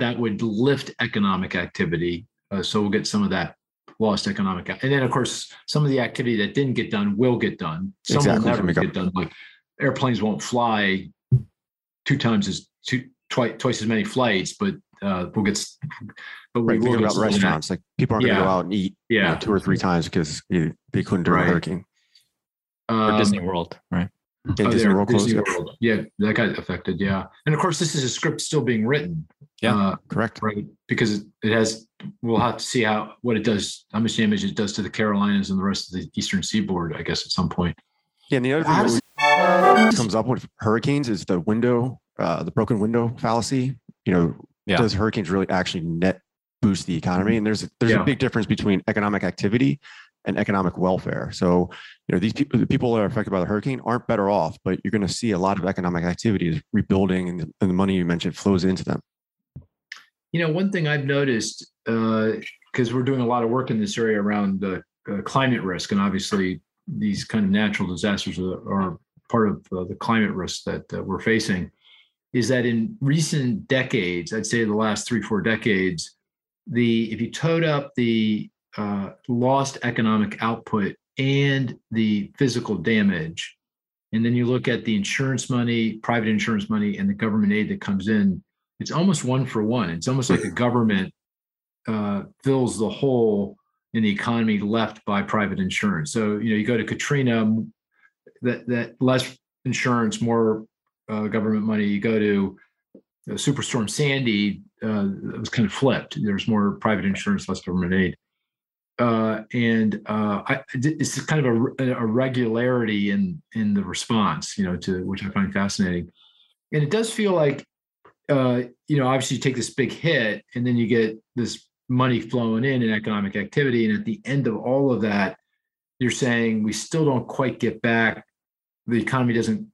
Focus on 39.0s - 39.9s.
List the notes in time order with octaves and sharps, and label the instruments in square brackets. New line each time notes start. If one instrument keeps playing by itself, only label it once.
[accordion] D3 A5 C#6
F3 F#3
[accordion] D3 B3 G4 [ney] F#5
[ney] A3 [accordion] F#5 G6